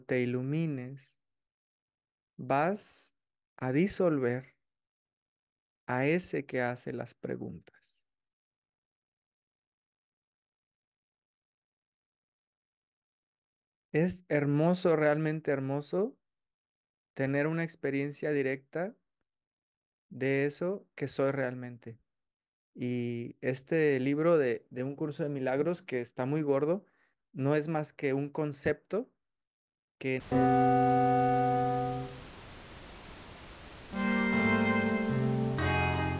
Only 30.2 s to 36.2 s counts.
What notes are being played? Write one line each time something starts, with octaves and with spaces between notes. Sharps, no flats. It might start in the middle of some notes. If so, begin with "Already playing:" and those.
C3 B3
G3 A#3 C5
E2 G#2 A3
C3
F2 D#4 F#4 G#4